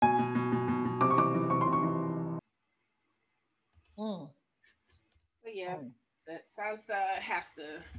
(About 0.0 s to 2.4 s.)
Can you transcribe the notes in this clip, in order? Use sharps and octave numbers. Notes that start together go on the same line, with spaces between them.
B2 G#5
B2
B2
B2
B2
B2
C3 D6
C#6
E3 D6
E3
C3 C#6
C6
C3
C#6
E3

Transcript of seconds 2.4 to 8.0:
Mm. But yeah, mm. so salsa has to